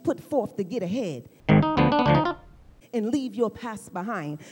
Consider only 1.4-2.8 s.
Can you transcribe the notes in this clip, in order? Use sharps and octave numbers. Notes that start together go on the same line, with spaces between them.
G#1 G#2 D#3
D#4
D2 D3 F3 B3
D4
B3
D2 D3 F3 D4
D#4
F4